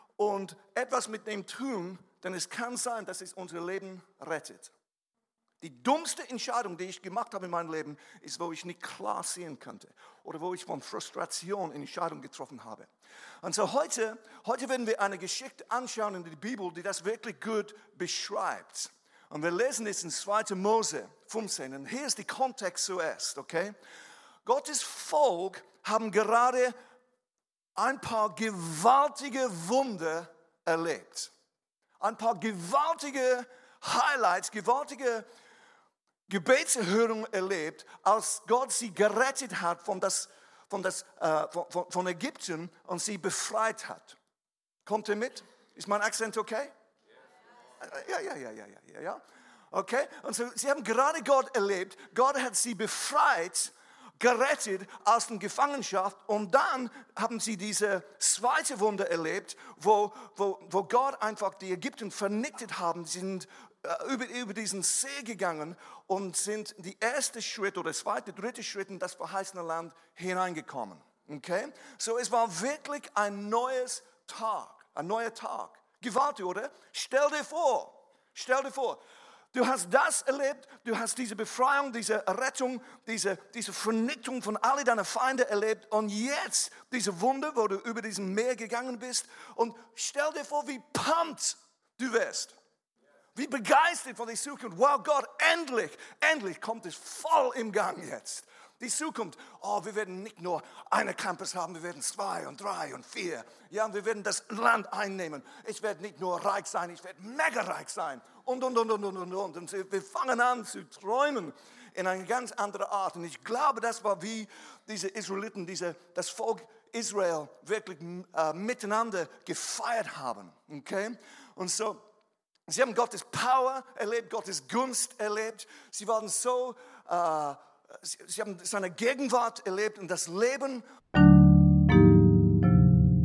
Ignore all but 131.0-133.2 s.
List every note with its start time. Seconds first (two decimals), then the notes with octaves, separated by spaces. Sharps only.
131.14 D#2 D3 F#3 A3 D4
131.89 G#2 F3 A#3 D#4 G4
132.63 D2 C3 F3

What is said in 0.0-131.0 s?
und etwas mit dem tun, dann es kann sein, dass es unser Leben rettet. Die dummste Entscheidung, die ich gemacht habe in meinem Leben, ist, wo ich nicht klar sehen konnte oder wo ich von Frustration eine Entscheidung getroffen habe. Und so heute, heute werden wir eine Geschichte anschauen in der Bibel, die das wirklich gut beschreibt. Und wir lesen es in 2. Mose 15. Und hier ist der Kontext zuerst, okay? Gottes Volk haben gerade ein paar gewaltige Wunder erlebt. Ein paar gewaltige Highlights, gewaltige Gebetserhörung erlebt, als Gott sie gerettet hat von, das, von, das, äh, von, von Ägypten und sie befreit hat. Kommt ihr mit? Ist mein Akzent okay? Ja, ja, ja, ja, ja, ja. Okay? Und so, sie haben gerade Gott erlebt. Gott hat sie befreit, gerettet aus der Gefangenschaft. Und dann haben sie diese zweite Wunder erlebt, wo, wo, wo Gott einfach die Ägypten vernichtet haben. Sie sind äh, über, über diesen See gegangen und sind die erste Schritt oder zweite, dritte Schritt in das verheißene Land hineingekommen. Okay? So, es war wirklich ein neues Tag, ein neuer Tag. Gewaltig, oder? Stell dir vor, stell dir vor, du hast das erlebt, du hast diese Befreiung, diese Rettung, diese, diese Vernichtung von all deinen Feinden erlebt und jetzt diese Wunder, wo du über diesen Meer gegangen bist und stell dir vor, wie pumped du wärst. Wie begeistert von der Zukunft. Wow, Gott, endlich, endlich kommt es voll im Gang jetzt. Die Zukunft, oh, wir werden nicht nur eine Campus haben, wir werden zwei und drei und vier. Ja, wir werden das Land einnehmen. Ich werde nicht nur reich sein, ich werde mega reich sein. Und, und, und, und, und, und, und. Und wir fangen an zu träumen in eine ganz andere Art. Und ich glaube, das war wie diese Israeliten, diese, das Volk Israel wirklich äh, miteinander gefeiert haben. Okay? Und so, Sie haben Gottes Power erlebt, Gottes Gunst erlebt. Sie waren so, äh, sie, haben seine Gegenwart erlebt und das Leben